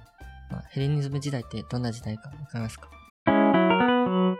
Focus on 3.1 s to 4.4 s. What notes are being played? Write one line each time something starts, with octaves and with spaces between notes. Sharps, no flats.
G#3 C#4 E4
F#3 E4
A#4
B3
B4
F#3